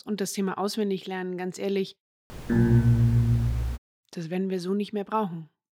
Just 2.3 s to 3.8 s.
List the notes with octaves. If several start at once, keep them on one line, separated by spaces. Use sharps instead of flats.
B1 A#2